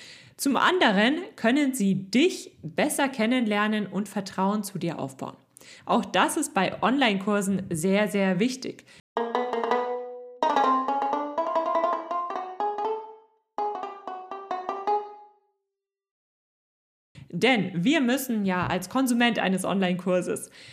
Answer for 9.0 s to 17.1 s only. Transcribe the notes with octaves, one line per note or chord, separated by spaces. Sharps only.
A#3
B3
A#3
A#3
B3
D#4
D4
C#4
C4
C#4
C#4
D4
E4
F4
E4
F4
E4
F4
E4
F4
G4
F#4
G#4
G#4
A4
G#4
F#4
G4
F#4
G4
F#4
G4
G#4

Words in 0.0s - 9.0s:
Zum anderen können sie dich besser kennenlernen und Vertrauen zu dir aufbauen. Auch das ist bei Online-Kursen sehr, sehr wichtig.